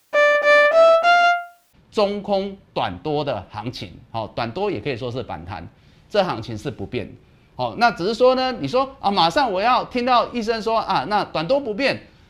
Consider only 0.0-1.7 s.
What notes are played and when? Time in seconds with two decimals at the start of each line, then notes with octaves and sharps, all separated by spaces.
0.14 D5
0.44 D5
0.73 E5
1.04 F5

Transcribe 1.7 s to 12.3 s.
中空短多的行情。好，短多也可以说是反弹，这行情是不变。好，那只是说呢，你说啊，马上我要听到医生说啊，那短多不变。